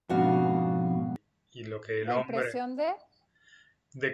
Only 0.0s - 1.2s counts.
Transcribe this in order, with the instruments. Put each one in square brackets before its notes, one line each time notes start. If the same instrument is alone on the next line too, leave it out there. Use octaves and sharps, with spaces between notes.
[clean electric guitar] F2 G#2 B2 [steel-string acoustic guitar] D4 F#4 F5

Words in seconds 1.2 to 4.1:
lo que el ¿La hombre... impresión de? De